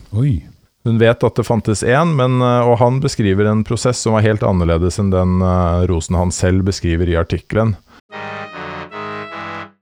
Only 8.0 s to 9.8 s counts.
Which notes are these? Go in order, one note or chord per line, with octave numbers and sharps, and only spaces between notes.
G#2 D#3 G3 D#5
F2 D3 F#3
G#2 D#3 G#3 E5
G2 E3 G#3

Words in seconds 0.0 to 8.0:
Oi. Hun vet at det fantes én, men, eh, og han beskriver en prosess som var helt annerledes enn den eh, rosen han selv beskriver i artikkelen.